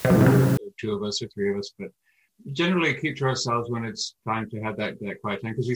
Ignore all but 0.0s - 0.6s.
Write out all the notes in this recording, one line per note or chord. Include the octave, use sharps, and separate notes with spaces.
C3
F#2
A2
C3
C#3